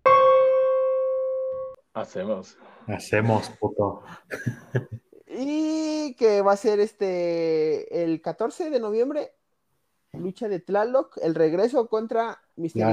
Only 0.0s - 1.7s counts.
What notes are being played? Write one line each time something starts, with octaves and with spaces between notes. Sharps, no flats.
C5 C#6